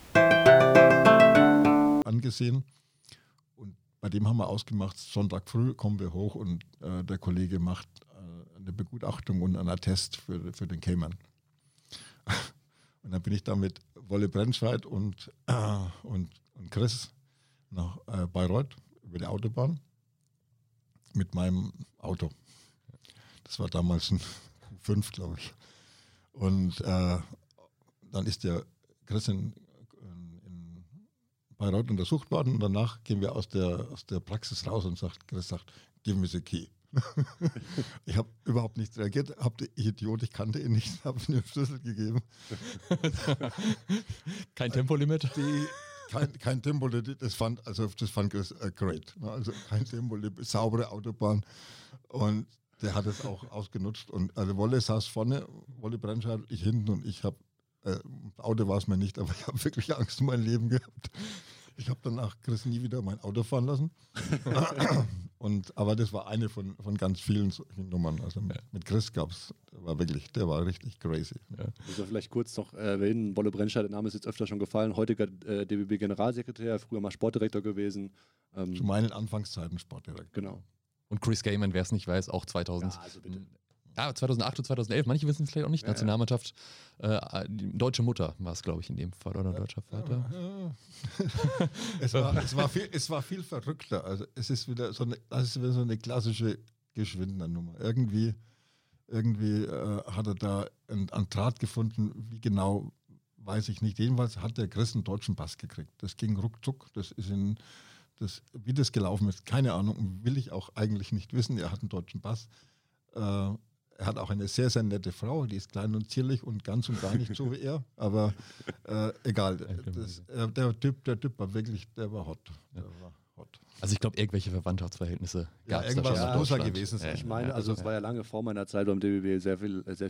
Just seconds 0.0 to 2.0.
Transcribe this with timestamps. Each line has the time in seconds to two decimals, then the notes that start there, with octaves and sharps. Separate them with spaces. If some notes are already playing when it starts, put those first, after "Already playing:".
0.15 E3 C5
0.31 G5
0.46 C3 F#5
0.60 D5
0.75 E3 C5
0.90 C5
1.05 A3 C5
1.20 E5
1.35 D3 F#5
1.65 D3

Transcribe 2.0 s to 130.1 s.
angesehen. Und bei dem haben wir ausgemacht, Sonntag früh kommen wir hoch und äh, der Kollege macht äh, eine Begutachtung und einen Attest für, für den Cayman. Und dann bin ich da mit Wolle Brennscheid und, äh, und, und Chris nach äh, Bayreuth über die Autobahn mit meinem Auto. Das war damals ein 5, glaube ich. Und äh, dann ist der Chris in, in Bayreuth untersucht worden und danach gehen wir aus der, aus der Praxis raus und sagt, Chris sagt, give me the key. ich habe überhaupt nichts reagiert, habe ich Idiot, ich kannte ihn nicht, habe ihm den Schlüssel gegeben. kein Tempolimit? Die, kein, kein Tempolimit, das fand, also das fand ich uh, great. Ne? Also kein Tempolimit, saubere Autobahn. Und der hat es auch ausgenutzt. Und also Wolle saß vorne, Wolle Brennscheid, ich hinten und ich habe, äh, Auto war es mir nicht, aber ich habe wirklich Angst um mein Leben gehabt. Ich habe danach Chris nie wieder mein Auto fahren lassen. Und, aber das war eine von, von ganz vielen solchen Nummern. Also mit, mit Chris gab es, der war wirklich, der war richtig crazy. Ja. Ich soll vielleicht kurz noch erwähnen, Wolle Brennstein, der Name ist jetzt öfter schon gefallen, heutiger äh, DBB-Generalsekretär, früher mal Sportdirektor gewesen. Ähm, Zu meinen Anfangszeiten Sportdirektor. Genau. Und Chris Gaiman, wer es nicht weiß, auch 2000. Ja, also bitte. Ja, 2008 und 2011, manche wissen es vielleicht auch nicht. Ja, Nationalmannschaft, äh, deutsche Mutter war es, glaube ich, in dem Fall, oder deutscher Vater. Ja, es, war, es, war viel, es war viel verrückter. Also es ist wieder so eine, das ist wieder so eine klassische Geschwindernummer. Irgendwie, irgendwie äh, hat er da einen, einen Draht gefunden, wie genau, weiß ich nicht. Jedenfalls hat der Chris einen deutschen Pass gekriegt. Das ging ruckzuck. Das ist in, das, wie das gelaufen ist, keine Ahnung, will ich auch eigentlich nicht wissen. Er hat einen deutschen Pass. Äh, er hat auch eine sehr, sehr nette Frau, die ist klein und zierlich und ganz und gar nicht so wie er. Aber äh, egal. Das, äh, der, typ, der Typ war wirklich, der war hot. Der war hot. Also ich glaube, irgendwelche Verwandtschaftsverhältnisse gab es ja, irgendwas da muss er gewesen sein. Ich meine, also es war ja lange vor meiner Zeit beim DBB sehr viel, sehr